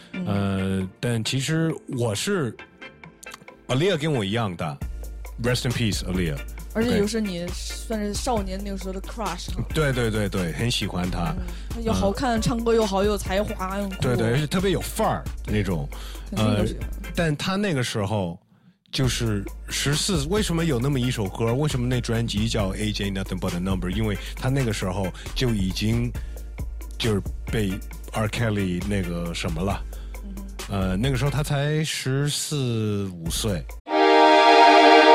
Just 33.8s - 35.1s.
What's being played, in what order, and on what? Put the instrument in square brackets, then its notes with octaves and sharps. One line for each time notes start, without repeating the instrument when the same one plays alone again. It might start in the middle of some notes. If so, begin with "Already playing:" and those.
[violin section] D#4 G4 A#4 F5 G#5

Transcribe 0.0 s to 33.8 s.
呃，但其实我是 Alia 跟我一样大，Rest in peace Alia，而且又是你算是少年那个时候的 crush，对对对对，很喜欢他，他又好看，唱歌又好，又有才华，又对对，而且特别有范儿那种，呃但他那个时候就是十四，为什么有那么一首歌？为什么那专辑叫 AJ Nothing But a Number？因为他那个时候就已经就是被 R. Kelly 那个什么了，呃，那个时候他才十四五岁，